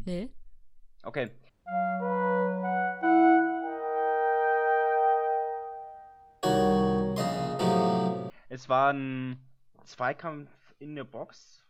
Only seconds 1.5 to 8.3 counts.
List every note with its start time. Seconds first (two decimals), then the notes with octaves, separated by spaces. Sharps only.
1.68 F#3 F5
2.02 B4
2.64 F#5
3.03 E4 F#5
3.62 A#4 D#5 G5
6.43 C2 D#3 F#4 C#5
7.17 A#1 C#3 D#5 C6
7.59 A2 C3 F3 F#3 B3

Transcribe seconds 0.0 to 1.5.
Nee. Okay,